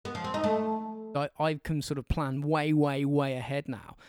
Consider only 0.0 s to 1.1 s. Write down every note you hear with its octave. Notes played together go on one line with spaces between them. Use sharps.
B3
F3
C4
D#4
A3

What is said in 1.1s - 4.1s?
I I can sort of plan way way way ahead now.